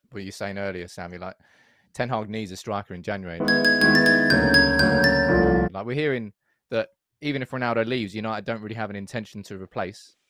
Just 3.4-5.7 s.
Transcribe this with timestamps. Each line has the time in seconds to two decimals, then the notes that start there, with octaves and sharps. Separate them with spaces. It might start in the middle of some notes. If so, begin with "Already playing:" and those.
Already playing: D#3 G#3 B3 E4
3.48 G#6
3.65 G#6
3.81 D#3 G#3 B3 E4 G#6
3.95 A6
4.06 G#6
4.30 D2 C#3 F#3 A#3 G6
4.54 G#6
4.79 D2 C#3 F#3 A#3 G6
5.04 A6
5.28 C2 A#2 F3 A3